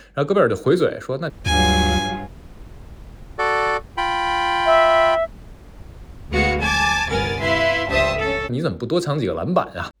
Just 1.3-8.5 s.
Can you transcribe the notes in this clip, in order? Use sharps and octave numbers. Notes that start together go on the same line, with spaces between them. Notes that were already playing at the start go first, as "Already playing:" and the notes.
D2 G2 F#3 F4 G#5
F#4 A4 D5
F4 G5 B5
E5
D2 G#3 B3 F#4 F5 C#7
G#5 A5 D6 G#6
G1 C2 B3 A#4 G#5 A6
E4 B4 E5 F5 C6
C#2 G2 C5 E5 A5 D#6
C#4 A4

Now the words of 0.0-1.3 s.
然后戈贝尔就回嘴说那。